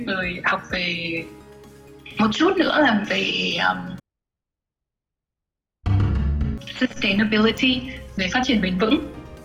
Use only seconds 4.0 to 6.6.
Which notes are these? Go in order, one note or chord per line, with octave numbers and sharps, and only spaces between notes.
G2
C#2
D2
C#3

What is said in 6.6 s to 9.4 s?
sustainability về phát triển bền vững.